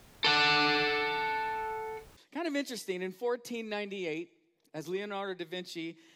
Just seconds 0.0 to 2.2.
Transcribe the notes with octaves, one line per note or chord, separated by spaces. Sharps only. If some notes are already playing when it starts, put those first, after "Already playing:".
A4 F#5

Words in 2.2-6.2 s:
Kind of interesting. In 1498, as Leonardo da Vinci